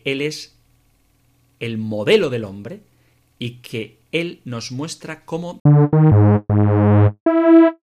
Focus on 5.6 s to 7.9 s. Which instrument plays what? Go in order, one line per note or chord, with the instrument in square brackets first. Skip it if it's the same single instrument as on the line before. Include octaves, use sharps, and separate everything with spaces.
[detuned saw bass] D3
D#3
G#2
G#2
E4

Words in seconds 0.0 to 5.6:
Él es el modelo del hombre y que Él nos muestra cómo